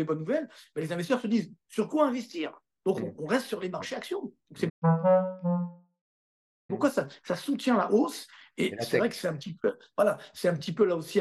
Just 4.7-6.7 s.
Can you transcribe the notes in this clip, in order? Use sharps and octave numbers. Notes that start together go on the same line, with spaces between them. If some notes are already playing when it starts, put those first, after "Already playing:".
E3
F#3
F3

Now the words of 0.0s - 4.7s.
bonnes nouvelles, bah, les investisseurs se disent sur quoi investir? Donc, on reste sur les marchés actions. C'est hmm.